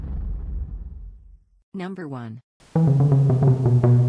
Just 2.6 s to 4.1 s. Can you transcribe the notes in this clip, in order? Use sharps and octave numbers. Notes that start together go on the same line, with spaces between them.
E3
C#3
D3
C#3
C3
C#3
C3
B2
B2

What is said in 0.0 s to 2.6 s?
Number 1.